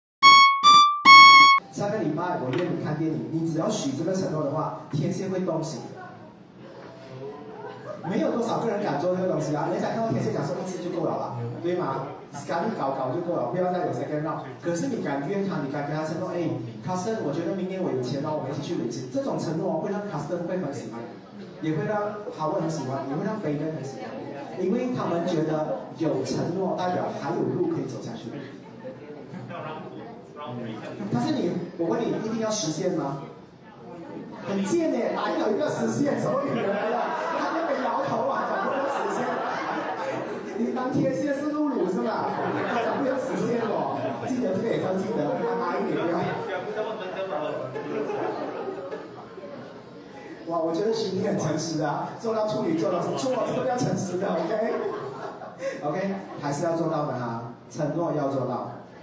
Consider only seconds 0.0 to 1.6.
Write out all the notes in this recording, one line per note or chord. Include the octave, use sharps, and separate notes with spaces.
C#6
D6
C#6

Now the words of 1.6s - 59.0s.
下个礼拜我约你看电影，你只要许这个承诺的话，天蝎会动心。没有多少个人敢做这个东西啊！人家看到天蝎讲说一次就够了啦，对吗？赶紧搞搞就够了，不要再有 second round。可是你敢约他，你敢跟他承诺，哎，卡森，我觉得明年我有钱了，我们一起去旅行。这种承诺会让卡森会很喜欢，也会让哈文很喜欢，也会让菲哥很喜欢。因为他们觉得有承诺代表还有路可以走下去。但是你，我问你，一定要实现吗？很贱呢，哪有一个实现？什么女人来了？他那个摇头啊，讲不要实现。你当天蝎是露露是吧？讲不要实现哦，记得这个也要记得，要大一点不要。哇，我觉得徐你很诚实啊，做到处女座的是错，这个要诚实的，OK？OK，还是要做到的哈，承诺要做到。